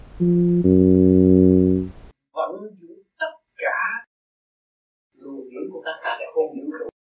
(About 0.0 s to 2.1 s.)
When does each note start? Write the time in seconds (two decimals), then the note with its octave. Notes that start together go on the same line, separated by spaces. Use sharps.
0.20 F3
0.64 F#2